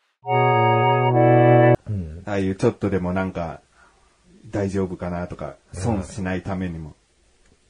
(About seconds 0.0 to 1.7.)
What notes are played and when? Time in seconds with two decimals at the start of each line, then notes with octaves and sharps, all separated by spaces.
0.25 B2 G#4 C#5 F#5 A#5
0.54 A#2
0.82 B2
1.11 E4 A4 D5 F#5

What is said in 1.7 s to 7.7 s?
い。うん。ああいうちょっとでもなんか、大丈夫かなとか、損しないためにも。